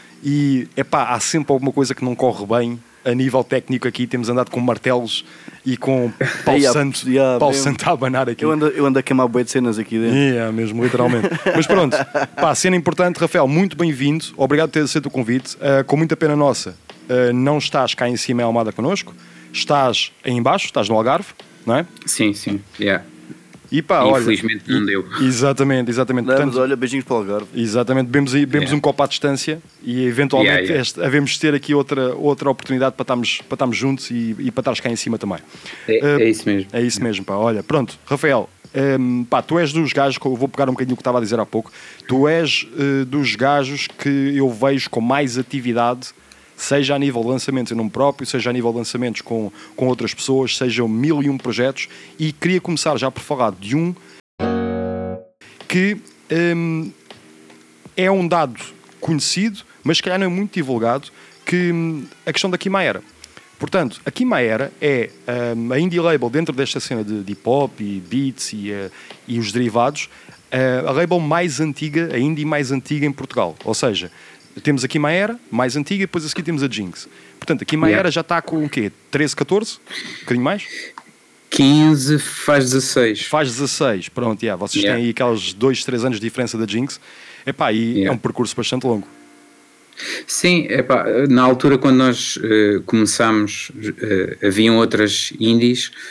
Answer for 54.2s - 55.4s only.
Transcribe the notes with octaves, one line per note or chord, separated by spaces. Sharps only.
F#2 F#3 A#3 D#5